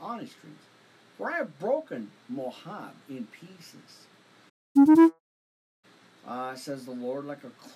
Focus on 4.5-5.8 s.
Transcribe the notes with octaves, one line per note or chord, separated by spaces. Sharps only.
C#4
D#4
E4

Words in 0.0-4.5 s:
on his streets. For I have broken Moab in pieces,